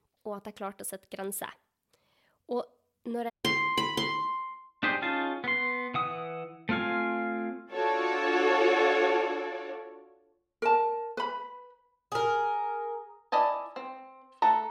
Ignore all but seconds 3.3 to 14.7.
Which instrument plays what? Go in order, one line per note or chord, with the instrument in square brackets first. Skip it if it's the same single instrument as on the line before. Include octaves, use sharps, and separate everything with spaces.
[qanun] C6
B5
C6
[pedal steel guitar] D4 D#4 G4 G#4 C5
C#4 D#4 F4 G#4 A5
B3 C6
E3 F#5 D#6
A3 C4 F4 F5 G#5
[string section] D4 F4 F#4 A4 C#5 D5
[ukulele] A#4 A5
B4 B5
[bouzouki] G#4 A#4
[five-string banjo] E4 D5 D#5 G#5 A5
C4
A3 A4 F#5 A#5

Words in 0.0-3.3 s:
og at jeg klarte å sette grenser. Og når